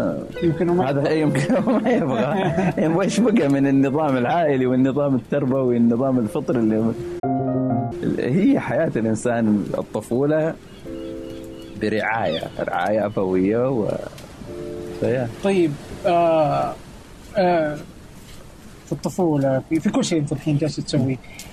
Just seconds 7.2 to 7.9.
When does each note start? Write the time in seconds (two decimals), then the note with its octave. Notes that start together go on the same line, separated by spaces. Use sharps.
7.23 C3 F5
7.39 C3
7.47 D#5
7.54 C3
7.70 A#2 F5